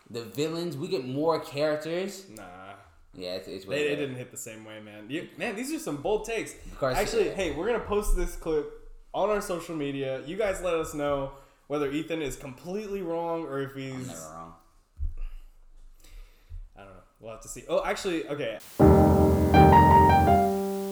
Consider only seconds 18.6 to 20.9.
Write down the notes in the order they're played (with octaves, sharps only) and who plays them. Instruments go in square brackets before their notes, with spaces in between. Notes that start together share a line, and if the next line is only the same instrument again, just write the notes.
[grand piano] F1 D#2 D#3 G3
F1 D#2 D#3 G3 G5
A#5
A#5
G5
G3 F5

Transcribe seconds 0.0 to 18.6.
The villains, we get more characters. Nah. Yeah, it's, it's way They, it didn't hit the same way, man. You, man, these are some bold takes. Actually, hey, we're gonna post this clip on our social media. You guys let us know whether Ethan is completely wrong or if he's. Wrong. I don't know. We'll have to see. Oh, actually, okay.